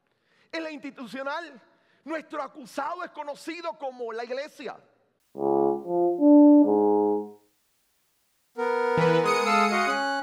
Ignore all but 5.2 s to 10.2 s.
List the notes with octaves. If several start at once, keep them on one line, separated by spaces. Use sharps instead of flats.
C#2
F3
D4
G#2
B3 A#4
E3 B4
G#3 D#6 C#7
A4 F5 E6
F#4 D#5 F5
C#4 F#6